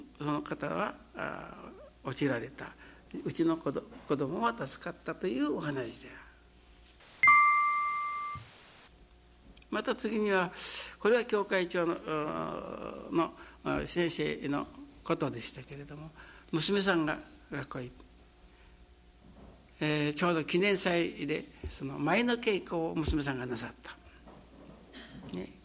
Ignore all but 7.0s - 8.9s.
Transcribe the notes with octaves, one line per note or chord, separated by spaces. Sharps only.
D6 C7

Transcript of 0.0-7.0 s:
その方は落ちられた。うちの子供は助かったというお話である。